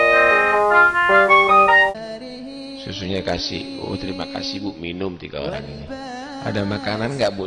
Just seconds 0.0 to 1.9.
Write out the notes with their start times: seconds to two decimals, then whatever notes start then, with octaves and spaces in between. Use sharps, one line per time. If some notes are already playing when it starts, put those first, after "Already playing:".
Already playing: A#2 D#5
0.12 C4
0.31 G#3
0.52 G#3
0.71 F4
0.91 F4
1.09 G3 F5
1.29 G3 C#6
1.48 G3 D#6
1.68 G3 A#5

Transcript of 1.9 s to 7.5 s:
Susunya kasih. Oh terima kasih bu. Minum tiga orang ini. Ada makanan nggak bu?